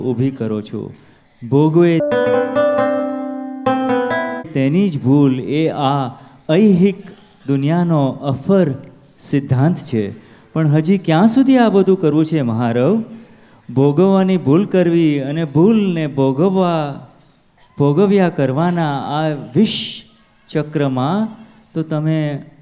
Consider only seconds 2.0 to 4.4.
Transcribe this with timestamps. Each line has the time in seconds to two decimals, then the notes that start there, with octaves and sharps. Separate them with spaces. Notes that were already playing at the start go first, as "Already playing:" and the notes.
Already playing: D4
2.12 B3
2.26 B3
2.33 C4
2.56 D4
2.78 C4
3.66 C4
3.89 B3
4.10 E4